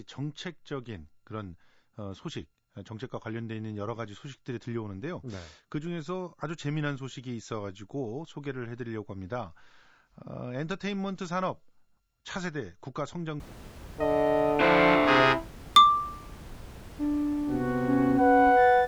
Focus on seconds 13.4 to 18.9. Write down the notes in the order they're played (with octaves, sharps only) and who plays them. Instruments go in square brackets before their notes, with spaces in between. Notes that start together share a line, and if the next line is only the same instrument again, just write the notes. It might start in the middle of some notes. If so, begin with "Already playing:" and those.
[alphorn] D3 [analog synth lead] D#5
[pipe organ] F3 [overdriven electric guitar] D4 C5 [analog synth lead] E4
[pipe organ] C3 G#4
[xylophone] D6
[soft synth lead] D4
[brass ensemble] C3 B3 F#4
[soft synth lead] C#4
[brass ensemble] B4 [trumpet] F#5
[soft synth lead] A6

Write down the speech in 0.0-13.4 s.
정책적인 그런 어, 소식 정책과 관련돼 있는 여러 가지 소식들이 들려오는데요. 네. 그 중에서 아주 재미난 소식이 있어가지고 소개를 해드리려고 합니다. 어, 엔터테인먼트 산업 차세대 국가 성장